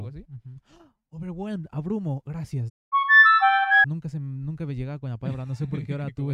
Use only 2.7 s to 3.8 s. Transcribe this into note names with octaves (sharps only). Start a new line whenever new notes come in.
C#6
A6
E6
G5
G#6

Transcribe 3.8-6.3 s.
Nunca se nunca me llegaba con la palabra, no sé por qué ahora ¿Cómo tuve